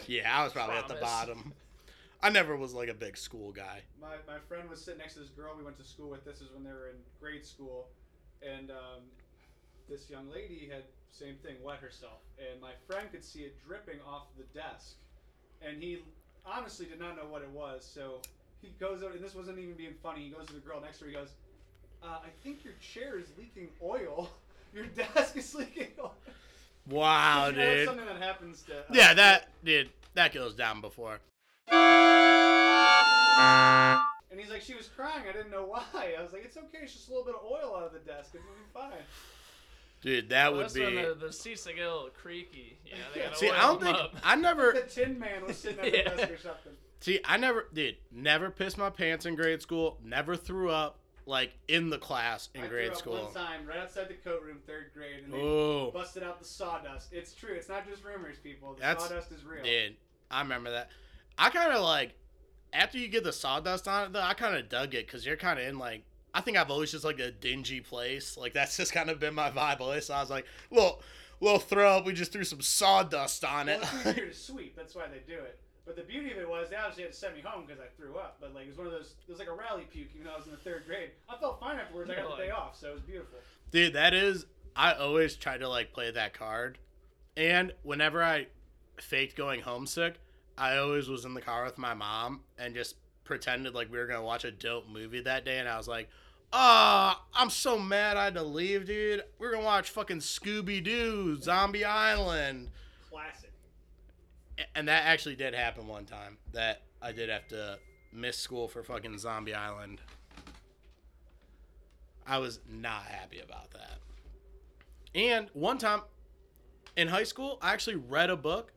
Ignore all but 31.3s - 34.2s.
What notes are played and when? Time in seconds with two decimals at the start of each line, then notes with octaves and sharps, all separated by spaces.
31.71 E4 C#5 F5 F#5 D6
32.71 A5 F6
33.36 C3 D6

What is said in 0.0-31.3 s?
Yeah, I was probably at the bottom. I never was like a big school guy. my, my friend was sitting next to this girl we went to school with. This is when they were in grade school, and um, this young lady had same thing, wet herself, and my friend could see it dripping off the desk, and he honestly did not know what it was. So he goes over, and this wasn't even being funny. He goes to the girl next to her. He goes, uh, "I think your chair is leaking oil. Your desk is leaking oil." Wow, You know, it's dude. something that happens to. uh, Yeah, that dude, that goes down before.